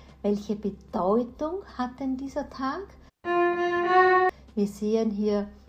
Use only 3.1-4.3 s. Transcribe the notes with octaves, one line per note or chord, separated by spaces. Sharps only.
F4
F4
F#4